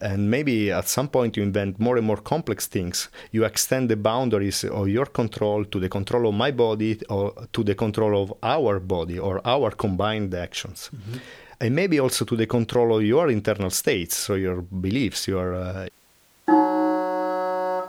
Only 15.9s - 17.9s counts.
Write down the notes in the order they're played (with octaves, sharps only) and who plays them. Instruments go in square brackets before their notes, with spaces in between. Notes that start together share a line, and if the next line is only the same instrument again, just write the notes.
[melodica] F#3 [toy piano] D#4